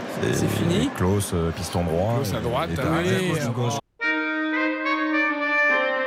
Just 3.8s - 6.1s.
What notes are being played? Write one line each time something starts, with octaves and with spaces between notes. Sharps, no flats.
D#4 A#4
B4
C5
D#4 C#5
D5
D4
D5
C4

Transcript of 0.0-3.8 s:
C'est fini. Klaus, euh, piston droit. Klaus à et- droite, et ah Tavares oui, à gauche, euh, quoi,